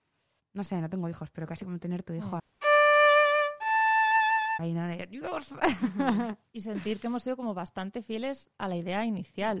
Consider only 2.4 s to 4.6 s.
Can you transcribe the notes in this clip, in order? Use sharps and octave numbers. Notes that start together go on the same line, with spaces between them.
D5
A5